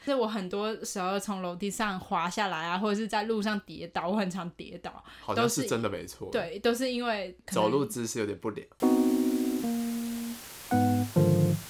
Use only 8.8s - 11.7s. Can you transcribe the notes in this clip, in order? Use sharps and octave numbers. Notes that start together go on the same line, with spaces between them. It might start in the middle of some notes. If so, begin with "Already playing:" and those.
B3 C4 D#4 F#4
A#3
G#2 B3 F#5
G#2 D3 D#3 F3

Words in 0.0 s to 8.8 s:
所以我很多时候从楼梯上滑下来啊，或者是在路上跌倒，我很常跌倒，好像是真的没错。对，都是因为走路姿势有点不良。